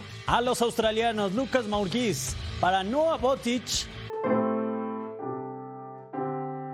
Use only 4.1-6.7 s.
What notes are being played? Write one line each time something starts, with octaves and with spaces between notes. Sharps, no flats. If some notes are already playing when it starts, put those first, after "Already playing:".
Already playing: A4
A2 A3 C4 G4 C5
C3 G3 D4 G4
D3 C4 G4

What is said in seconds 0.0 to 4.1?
a los australianos. Lucas Maurguis para Noah Botic